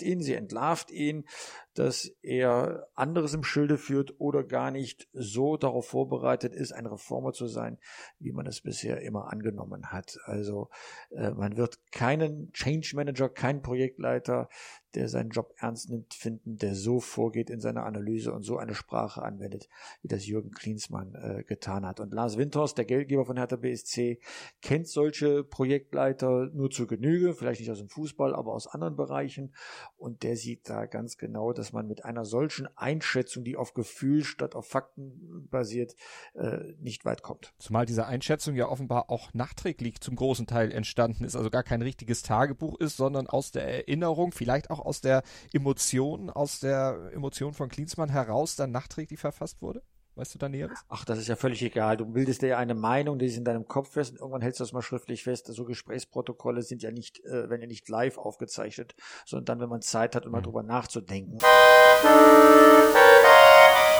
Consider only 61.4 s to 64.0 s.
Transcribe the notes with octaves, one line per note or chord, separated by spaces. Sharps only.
B4 D#5 G5 C6
D4 D#4 A4
A#4 B4 C#5 G5 A5
C#5 D#5 F5 F#5 A#5 C6
D#5 B5 D6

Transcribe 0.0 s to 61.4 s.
ihn, sie entlarvt ihn, dass er anderes im Schilde führt oder gar nicht so darauf vorbereitet ist, ein Reformer zu sein, wie man es bisher immer angenommen hat. Also äh, man wird keinen Change Manager, keinen Projektleiter, der seinen Job ernst nimmt, finden, der so vorgeht in seiner Analyse und so eine Sprache anwendet, wie das Jürgen Klinsmann äh, getan hat. Und Lars Windhorst, der Geldgeber von Hertha BSC, kennt solche Projektleiter nur zu Genüge, vielleicht nicht aus dem Fußball, aber aus anderen Bereichen. Und der sieht da ganz genau, dass man mit einer solchen Einschätzung, die auf Gefühl statt auf Fakten basiert, äh, nicht weit kommt. Zumal diese Einschätzung ja offenbar auch nachträglich zum großen Teil entstanden ist, also gar kein richtiges Tagebuch ist, sondern aus der Erinnerung, vielleicht auch aus der Emotion, aus der Emotion von Klinsmann heraus dann nachträglich verfasst wurde? Weißt du da Näheres? Ach, das ist ja völlig egal. Du bildest dir ja eine Meinung, die ist in deinem Kopf fest und irgendwann hältst du das mal schriftlich fest. So Gesprächsprotokolle sind ja nicht, äh, wenn ja nicht live aufgezeichnet, sondern dann, wenn man Zeit hat, um mal mhm. drüber nachzudenken.